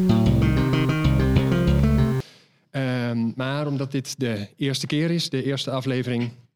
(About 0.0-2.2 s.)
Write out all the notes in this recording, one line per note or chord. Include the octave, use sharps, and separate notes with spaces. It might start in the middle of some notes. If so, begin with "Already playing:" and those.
Already playing: F#3
A2
C2
D#3
C3
D#3
D#3
C2
C3
C2
F3
C#2
A3
C3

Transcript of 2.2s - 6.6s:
Um, maar omdat dit de eerste keer is, de eerste aflevering,